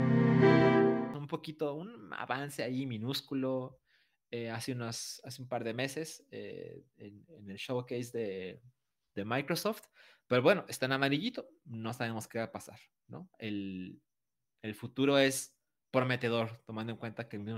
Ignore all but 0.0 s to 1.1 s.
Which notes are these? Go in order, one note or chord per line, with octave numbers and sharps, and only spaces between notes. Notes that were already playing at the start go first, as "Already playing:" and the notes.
Already playing: C3 E3 A#3
E4 G4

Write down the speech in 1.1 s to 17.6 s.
un poquito, un avance ahí minúsculo eh, hace, unos, hace un par de meses eh, en, el showcase de, de, Microsoft, pero bueno, está en amarillito, no sabemos qué va a pasar, ¿no? El, el futuro es prometedor, tomando en cuenta que el mismo